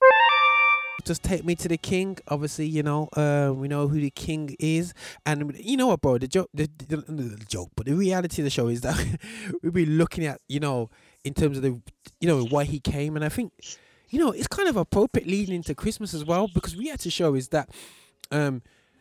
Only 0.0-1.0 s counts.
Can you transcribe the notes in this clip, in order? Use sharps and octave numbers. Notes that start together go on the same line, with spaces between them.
C5
A5
A#5
D6